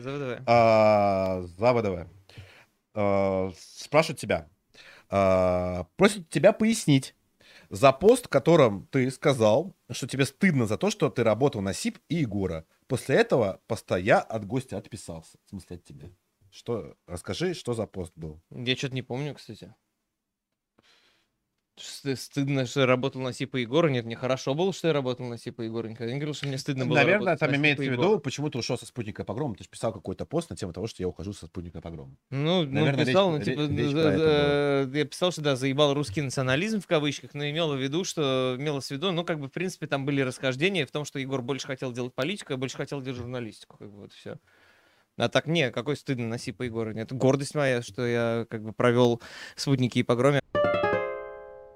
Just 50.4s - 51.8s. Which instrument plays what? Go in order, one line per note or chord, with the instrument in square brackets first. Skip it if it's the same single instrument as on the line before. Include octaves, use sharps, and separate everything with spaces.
[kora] D5
F5
E5
G#4
C5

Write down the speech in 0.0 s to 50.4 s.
за ВДВ. А, За ВДВ. Э, Спрашивают тебя. э, Просят тебя пояснить за пост, в котором ты сказал, что тебе стыдно за то, что ты работал на СИП и Егора. После этого поста я от гостя отписался. В смысле от тебя. Что, расскажи, что за пост был. Я что-то не помню, кстати. Ст- Стыдно, что я работал на Сипа Егора. Нет, мне хорошо было, что я работал на Сипа Егора. Никогда не говорил, что мне стыдно было Наверное, там на имеется в виду, почему ты ушел со спутника погрома. Ты же писал какой-то пост на тему того, что я ухожу со спутника погрома. Ну, ну, Наверное, писал, речь- ну, типа, речь- речь за- про это за- я писал, что, да, заебал русский национализм в кавычках, но имел в виду, что, имело в виду, ну, как бы, в принципе, там были расхождения в том, что Егор больше хотел делать политику, а больше хотел делать журналистику, как бы, вот все. А так, не, какой стыдно на Сипа Егора. Это гордость моя, что я, как бы, провел спутники и погроме